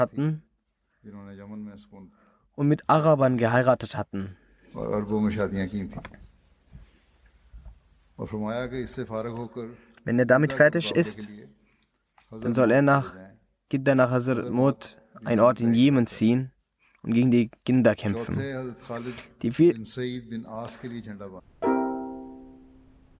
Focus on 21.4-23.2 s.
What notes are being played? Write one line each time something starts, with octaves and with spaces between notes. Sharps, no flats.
C4 E4 G4 A#4 E5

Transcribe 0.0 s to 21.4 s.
hatten und mit Arabern geheiratet hatten. Wenn er damit fertig ist, dann soll er nach Gidda nach Hazrat Mut, ein Ort in Jemen, ziehen und gegen die Kinder kämpfen. Die, vier,